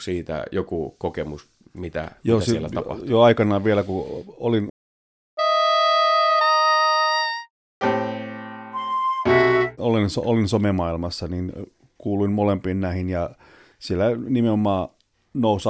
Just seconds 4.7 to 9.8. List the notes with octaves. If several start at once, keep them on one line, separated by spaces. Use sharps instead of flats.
D#5 E5
A#5
A2 C4 G4
C6
B1 C3 F#4 E5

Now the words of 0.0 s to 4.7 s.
siitä, joku kokemus, mitä, joo, mitä siellä tapahtui? Joo, aikanaan vielä, kun olin,